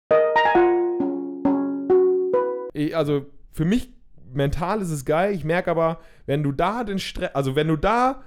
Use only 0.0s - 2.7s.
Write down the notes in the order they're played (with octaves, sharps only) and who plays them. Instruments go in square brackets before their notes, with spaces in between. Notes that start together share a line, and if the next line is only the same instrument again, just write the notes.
[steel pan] A#4 D#5
A#5
G#5
F4 F#5
C#4
C#4
F#4
B4